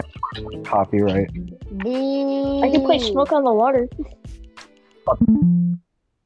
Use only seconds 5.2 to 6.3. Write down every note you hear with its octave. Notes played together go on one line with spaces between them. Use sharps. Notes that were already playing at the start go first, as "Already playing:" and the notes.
A#3
A3
D4
F3